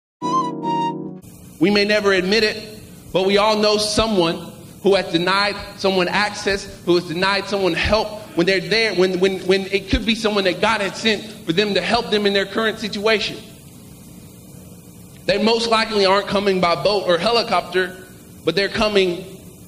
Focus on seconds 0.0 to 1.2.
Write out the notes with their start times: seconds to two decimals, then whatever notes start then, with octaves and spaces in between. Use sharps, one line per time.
0.22 D#3 F#3 A#3 C#4 E4 B5
0.32 C6
0.41 B5
0.63 D#3 F#3 A#3 C#4 E4 A#5
1.04 F#3